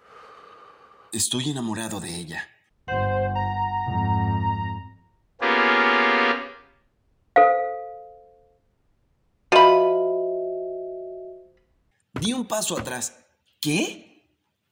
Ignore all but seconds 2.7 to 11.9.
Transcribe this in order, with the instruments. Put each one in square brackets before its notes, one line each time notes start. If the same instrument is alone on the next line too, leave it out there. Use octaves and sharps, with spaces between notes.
[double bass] G1 [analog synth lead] C5 [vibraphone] F#5
[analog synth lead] A#5
[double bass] F2 G#2
[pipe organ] A#3 B3 C#4 F4 G4 G#4
[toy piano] A4 C5 F5
[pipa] F3 B5 [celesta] F#4 D#5 E5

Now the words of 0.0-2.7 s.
Estoy enamorado de ella.